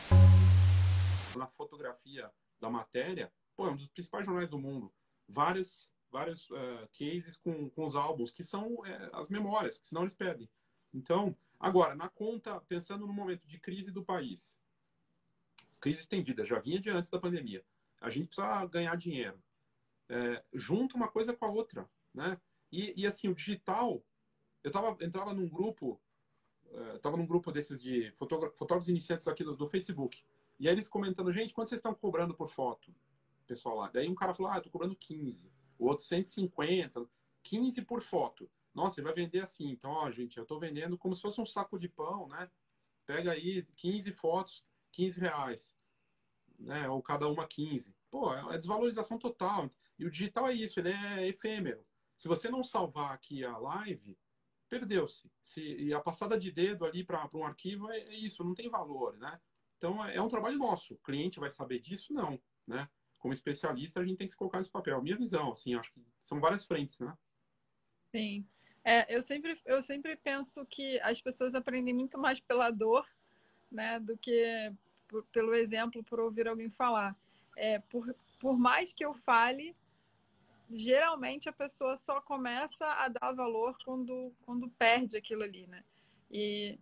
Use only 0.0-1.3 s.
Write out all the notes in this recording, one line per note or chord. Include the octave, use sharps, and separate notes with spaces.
F#2